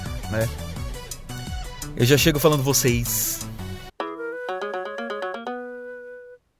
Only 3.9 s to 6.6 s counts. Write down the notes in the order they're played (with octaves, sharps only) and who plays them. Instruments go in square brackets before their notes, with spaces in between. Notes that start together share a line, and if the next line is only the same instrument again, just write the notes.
[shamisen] E3 [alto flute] G#4
[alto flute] A#4
B4
[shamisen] F#3 [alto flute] C#5
[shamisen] G#3
F#3
G#3
A#3
G#3
F#3
A#3
[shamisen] B3 [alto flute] B4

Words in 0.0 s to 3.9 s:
né? Eu já chego falando vocês.